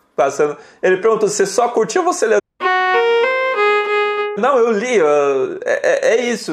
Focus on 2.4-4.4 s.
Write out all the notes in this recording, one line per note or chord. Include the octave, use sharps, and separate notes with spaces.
F#4
A#4
C5
G#4
G#4